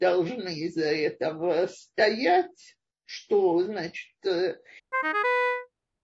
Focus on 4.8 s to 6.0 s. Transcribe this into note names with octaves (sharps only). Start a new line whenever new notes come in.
C5
D#4
G#4
B4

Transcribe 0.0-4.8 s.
должны из-за этого стоять, что значит э,